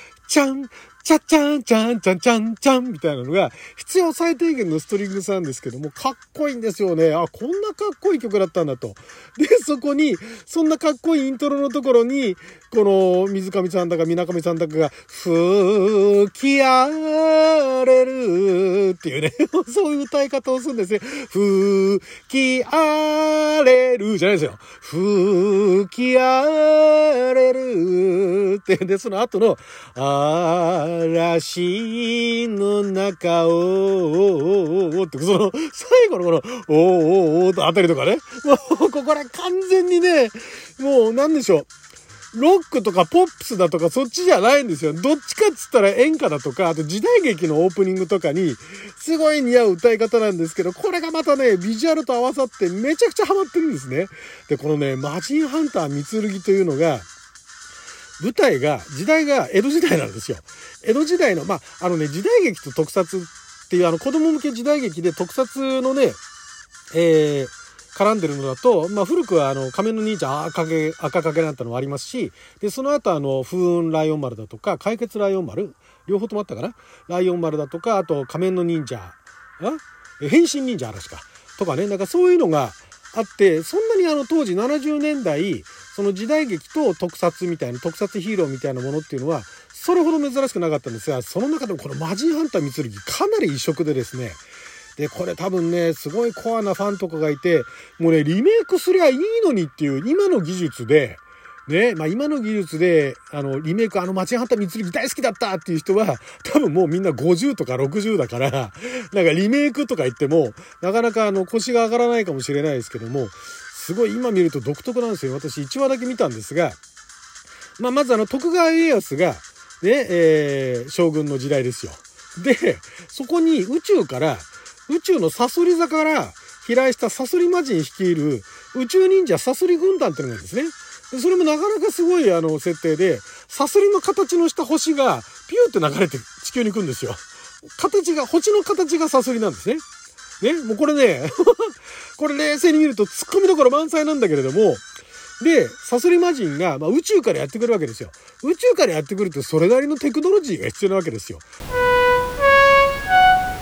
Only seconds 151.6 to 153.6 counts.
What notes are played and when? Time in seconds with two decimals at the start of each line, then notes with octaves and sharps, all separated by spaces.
151.72 B4
152.40 C#5
153.08 F#5